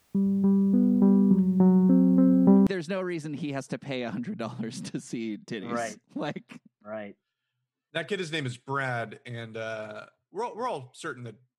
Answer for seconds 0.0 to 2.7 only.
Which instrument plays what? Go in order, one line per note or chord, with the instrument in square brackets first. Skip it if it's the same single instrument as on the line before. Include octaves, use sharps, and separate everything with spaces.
[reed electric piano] G3
G3
B3
G3
F#3
F#3
C4
C4
G3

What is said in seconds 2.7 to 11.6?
There's no reason he has to pay a hundred dollars to see titties. Right. Like Right. That kid, his name is Brad, and uh, we're all, we're all certain that